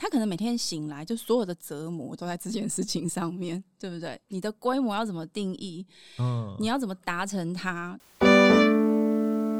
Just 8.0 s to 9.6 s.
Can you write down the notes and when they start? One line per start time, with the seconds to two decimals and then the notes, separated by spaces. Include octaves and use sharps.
8.21 G3 B3 D5
8.50 A3 D4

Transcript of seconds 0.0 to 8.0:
他可能每天醒来，就所有的折磨都在这件事情上面， 对不对？你的规模要怎么定义？嗯，你要怎么达成它？